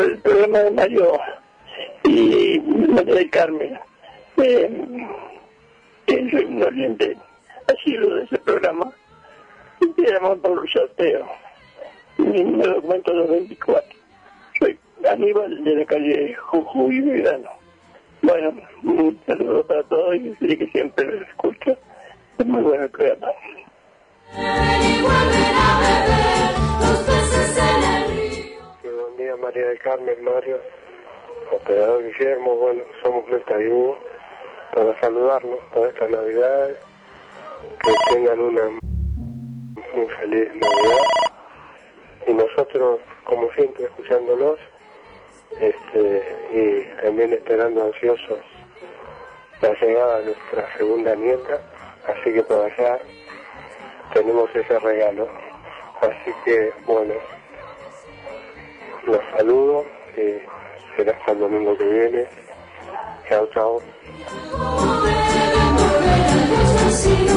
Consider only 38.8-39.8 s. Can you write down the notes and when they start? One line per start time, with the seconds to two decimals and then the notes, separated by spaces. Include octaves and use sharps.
38.83 G#1 C#2 F#2 F3
39.17 C3 A#3 B3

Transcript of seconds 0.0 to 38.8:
el programa de Mario y María del Carmen. Eh, soy un oriente lo de ese programa. Y llamamos por el sorteo. Mi documento los 24. Soy Aníbal de la calle Jujuy y Verano. Bueno, un saludo para todos y que siempre los escucho. Es muy bueno el programa. Buen día María del Carmen, Mario, operador Guillermo, bueno, somos Flesta Hugo para saludarnos para estas navidades, que tengan una